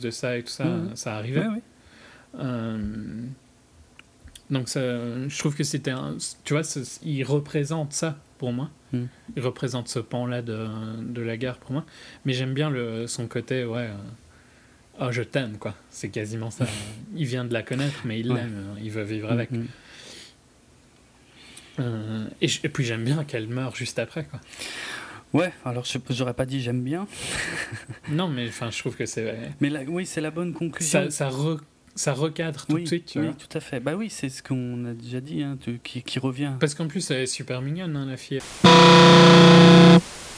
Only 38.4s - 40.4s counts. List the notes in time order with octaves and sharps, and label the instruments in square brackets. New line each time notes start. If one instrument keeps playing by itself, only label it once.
[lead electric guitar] F3 B4